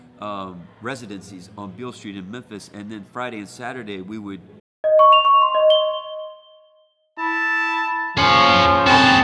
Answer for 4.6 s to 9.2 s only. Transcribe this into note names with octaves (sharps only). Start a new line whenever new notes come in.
D#5
C#6
F7
C#6
C6
D#5
G7
E4 A5
F3 C#4 G#4 F5 F#5
C4 F#4 G#4 A4 A5 B5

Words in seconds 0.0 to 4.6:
um, residencies on Beale Street in Memphis. And then Friday and Saturday we would